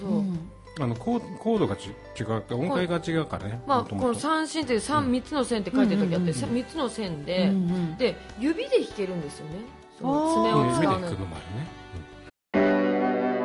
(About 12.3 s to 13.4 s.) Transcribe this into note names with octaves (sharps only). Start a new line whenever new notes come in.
B2 G3 D4 G4 C#5 E5